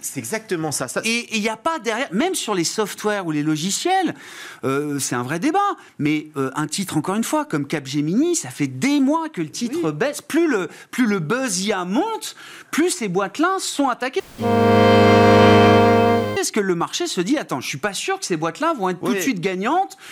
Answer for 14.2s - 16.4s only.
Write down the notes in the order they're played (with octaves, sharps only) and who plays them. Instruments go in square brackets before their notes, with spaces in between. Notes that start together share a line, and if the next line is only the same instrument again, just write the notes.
[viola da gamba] G#2 C5 [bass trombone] A#3